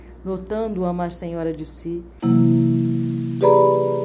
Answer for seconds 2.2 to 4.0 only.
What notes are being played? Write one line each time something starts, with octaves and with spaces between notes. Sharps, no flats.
C3 E3 F#3 A#3 E4
G4 G#4 B4 D5 A#5 B5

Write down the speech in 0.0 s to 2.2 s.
notando-a mais senhora de si,